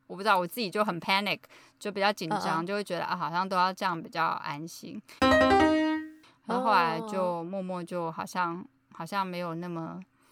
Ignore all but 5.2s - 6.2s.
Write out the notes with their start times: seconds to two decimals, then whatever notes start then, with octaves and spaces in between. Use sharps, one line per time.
5.22 C4
5.31 D#5
5.41 C4
5.50 G4
5.60 D#4